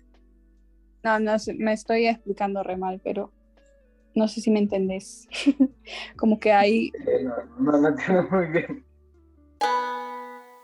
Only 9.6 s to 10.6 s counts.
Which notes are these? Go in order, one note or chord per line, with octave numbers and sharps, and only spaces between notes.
B3 G#5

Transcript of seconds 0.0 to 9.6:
No, no me estoy explicando re mal, pero no sé si me entendés. Como que hay... No, no, entiendo muy bien.